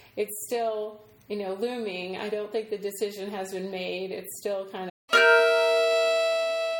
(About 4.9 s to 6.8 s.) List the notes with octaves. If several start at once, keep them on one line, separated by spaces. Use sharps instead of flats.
A#4 E5 F6 G6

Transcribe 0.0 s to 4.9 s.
It's still, you know, looming. I don't think the decision has been made. It's still kind